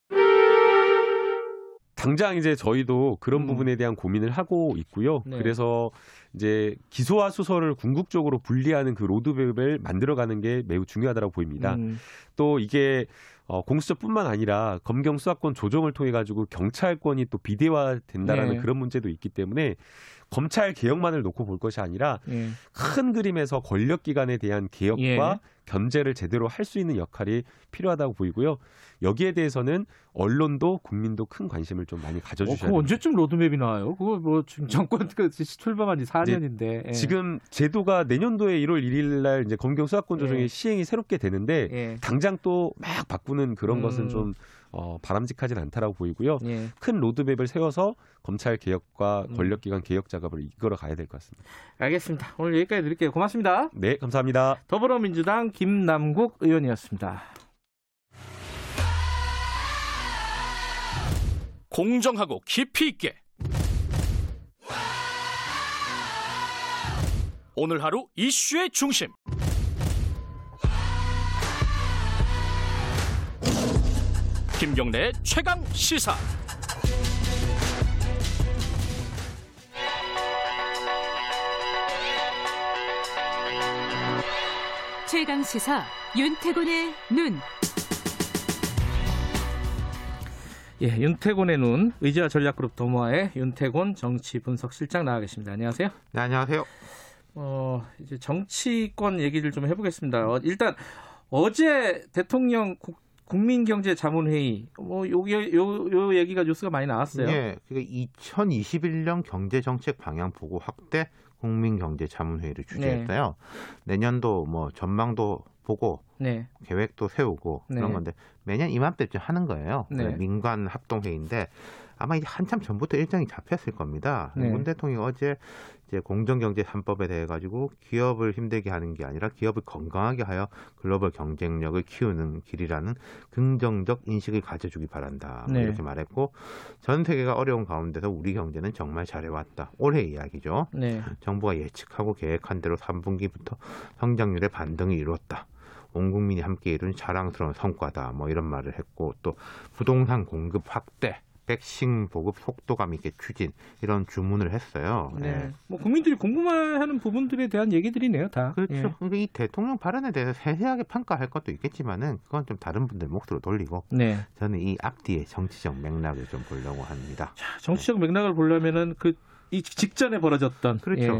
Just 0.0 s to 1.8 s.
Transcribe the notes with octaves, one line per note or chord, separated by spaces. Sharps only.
G4 A4 A#4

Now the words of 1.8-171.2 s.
당장 이제 저희도 그런 음. 부분에 대한 고민을 하고 있고요. 네. 그래서 이제 기소와 수사를 궁극적으로 분리하는 그 로드맵을 만들어가는 게 매우 중요하다고 보입니다. 음, 또 이게 어, 공수처뿐만 아니라 검경 수사권 조정을 통해 가지고 경찰권이 또 비대화 된다라는 네. 그런 문제도 있기 때문에 검찰 개혁만을 놓고 볼 것이 아니라 예. 큰 그림에서 권력 기관에 대한 개혁과 예. 견제를 제대로 할수 있는 역할이 필요하다고 보이고요. 여기에 대해서는 언론도 국민도 큰 관심을 좀 많이 어, 가져주셔야 그거 됩니다. 언제쯤 로드맵이 나와요? 그거 뭐 지금 정권 그 출범한 지 4년인데 예. 지금 제도가 내년도에 1월 1일 날 이제 검경 수사권 조정이 예. 시행이 새롭게 되는데 예. 당장 또막 바꾸는 그런 음. 것은 좀 어, 바람직하진 않다라고 보이고요. 예. 큰 로드맵을 세워서 검찰 개혁과 음. 권력기관 개혁 작업을 이끌어 가야 될것 같습니다. 알겠습니다. 오늘 여기까지 드릴게요. 고맙습니다. 네, 감사합니다. 더불어민주당 김남국 의원이었습니다. 공정하고 깊이 있게. 오늘 하루 이슈의 중심. 김경래의 최강 시사 최강 시사 윤태곤의 눈. 예, 윤태곤의 눈 의지와 전략그룹 도모아의 윤태곤 정치 분석 실장 나와 계십니다. 안녕하세요. 네, 안녕하세요. 어, 이제 정치권 얘기를 좀 해보겠습니다. 어, 일단 어제 대통령 국, 국민경제자문회의 뭐 요, 요, 요 얘기가 뉴스가 많이 나왔어요. 예, 그게 2021년 경제정책 방향 보고 확대 국민경제자문회의를 주재했어요. 내년도 뭐 전망도 보고 네. 계획도 세우고 네. 그런 건데 매년 이맘때쯤 하는 거예요. 네. 민관 합동회의인데 아마 이제 한참 전부터 일정이 잡혔을 겁니다. 네. 문 대통령이 어제 이제 공정경제 3법에 대해 가지고 기업을 힘들게 하는 게 아니라 기업을 건강하게 하여 글로벌 경쟁력을 키우는 길이라는 긍정적 인식을 가져주기 바란다. 뭐 네. 이렇게 말했고 전 세계가 어려운 가운데서 우리 경제는 정말 잘해왔다. 올해 이야기죠. 네. 정부가 예측하고 계획한 대로 3분기부터 성장률의 반등을 이뤘다. 온 국민이 함께 이룬 자랑스러운 성과다. 뭐 이런 말을 했고 또 부동산 공급 확대, 백신 보급 속도감 있게 추진 이런 주문을 했어요. 네. 예. 뭐 국민들이 궁금해하는 부분들에 대한 얘기들이네요, 다. 그렇죠. 예. 그러니까 이 대통령 발언에 대해서 세세하게 평가할 것도 있겠지만은 그건 좀 다른 분들 몫으로 돌리고 네. 저는 이 앞뒤의 정치적 맥락을 좀 보려고 합니다. 정치적 맥락을 보려면은 그이 직전에 벌어졌던 그렇죠.